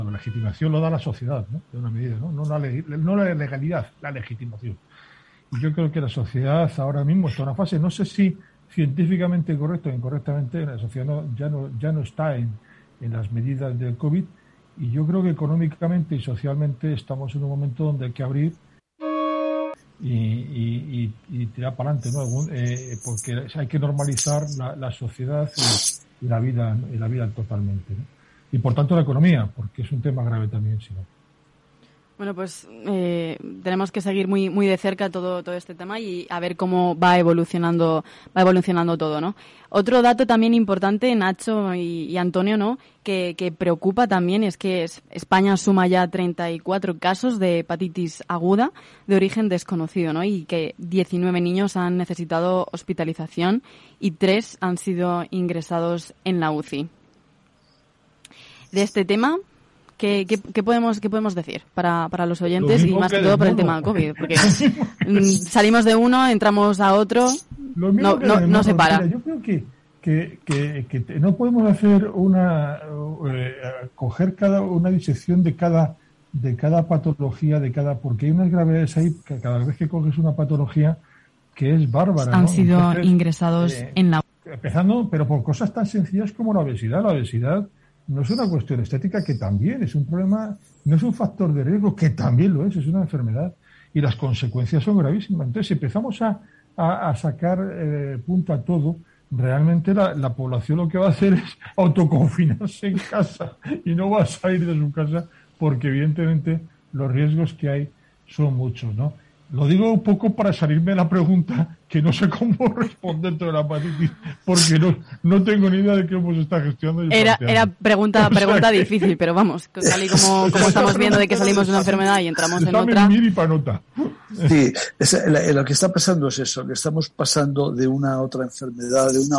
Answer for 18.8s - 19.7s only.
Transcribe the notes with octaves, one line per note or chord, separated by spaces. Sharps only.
D#4 C#5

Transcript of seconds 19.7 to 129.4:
y, y, tirar para adelante, ¿no? Eh, porque hay que normalizar la, sociedad y, la vida y la vida totalmente, Y por tanto la economía, porque es un tema grave también, si no. Bueno, pues eh, tenemos que seguir muy muy de cerca todo todo este tema y a ver cómo va evolucionando va evolucionando todo, ¿no? Otro dato también importante, Nacho y, Antonio, ¿no? Que, que, preocupa también es que España suma ya 34 casos de hepatitis aguda de origen desconocido, ¿no? Y que 19 niños han necesitado hospitalización y tres han sido ingresados en la UCI. de este tema, ¿Qué, qué, podemos, qué podemos decir para, para los oyentes y más que, todo para el tema COVID? Porque mm, salimos de uno, entramos a otro, no, no, no, se para. yo creo que, que, que, no podemos hacer una, eh, coger cada, una disección de cada, de cada patología, de cada, porque hay unas gravedades ahí que cada vez que coges una patología que es bárbara. Han sido ingresados eh, en la. Empezando, pero por cosas tan sencillas como la obesidad. La obesidad no es una cuestión estética que también es un problema, no es un factor de riesgo que también lo es, es una enfermedad y las consecuencias son gravísimas. Entonces, si empezamos a, a, sacar eh, punta a todo, realmente la, la, población lo que va a hacer es autoconfinarse en casa y no va a salir de su casa porque evidentemente los riesgos que hay son muchos, ¿no? Lo digo un poco para salirme de la pregunta que no sé cómo responder toda la hepatitis porque no, no tengo ni idea de cómo se está gestionando. Era, era pregunta, pregunta difícil, pero vamos, tal y como, como, estamos viendo de que salimos de una enfermedad y entramos en otra. Sí, lo que está pasando es eso, que estamos pasando de una otra enfermedad, de una